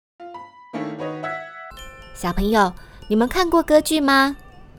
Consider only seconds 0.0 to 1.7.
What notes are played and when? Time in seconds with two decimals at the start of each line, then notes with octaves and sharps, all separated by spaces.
0.20 F4
0.34 B5
0.73 D#3 A3 A#3 C#4 D4 E4
0.98 D#3 F#4 B4 C#5 D#5
1.23 E5 F#5 E6 G#6 B6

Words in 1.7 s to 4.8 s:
小朋友，你们看过歌剧吗？